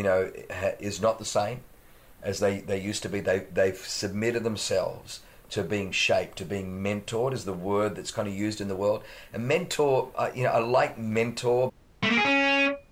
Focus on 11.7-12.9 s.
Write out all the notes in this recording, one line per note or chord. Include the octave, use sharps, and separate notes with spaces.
A3
A#3
G#4
C#4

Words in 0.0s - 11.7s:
know ha, is not the same as they, they used to be. They they've submitted themselves to being shaped, to being mentored is the word that's kind of used in the world. And mentor, uh, you know, I like mentor,